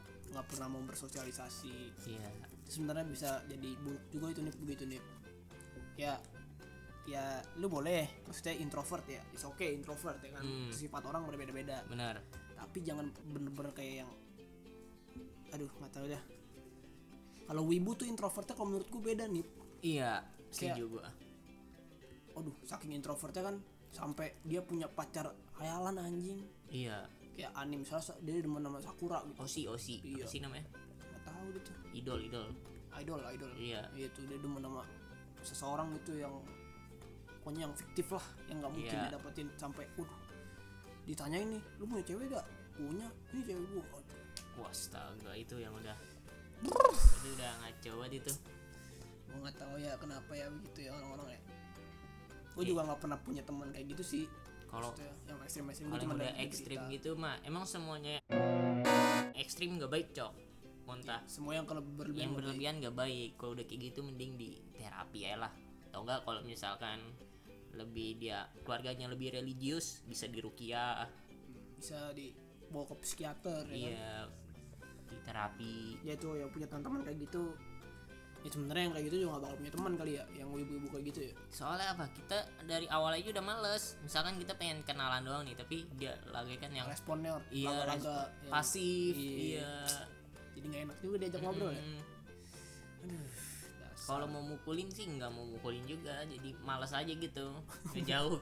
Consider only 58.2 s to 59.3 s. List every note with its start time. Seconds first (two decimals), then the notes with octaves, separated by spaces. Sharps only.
58.32 B2 F3 C#5
58.85 B3 D4 D#4 B4 C#5 A#5